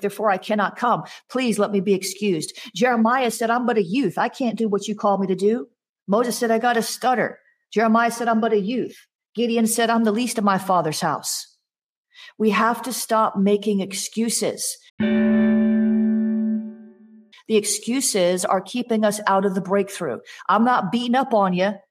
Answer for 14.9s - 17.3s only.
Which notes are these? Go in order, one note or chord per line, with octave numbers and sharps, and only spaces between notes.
A3 F#4 G4 D5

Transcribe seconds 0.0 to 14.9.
Therefore I cannot come. Please let me be excused. Jeremiah said, I'm but a youth. I can't do what you call me to do. Moses said, I got to stutter. Jeremiah said, I'm but a youth. Gideon said, I'm the least of my father's house. We have to stop making excuses.